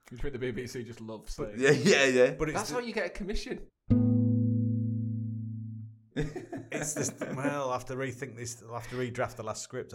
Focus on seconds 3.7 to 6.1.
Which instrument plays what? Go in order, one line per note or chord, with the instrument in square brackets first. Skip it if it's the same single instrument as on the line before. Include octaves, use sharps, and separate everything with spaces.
[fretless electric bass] A2 B3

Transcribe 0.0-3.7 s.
You think the BBC just loves saying Yeah, yeah, yeah. but it's That's the- how you get a commission.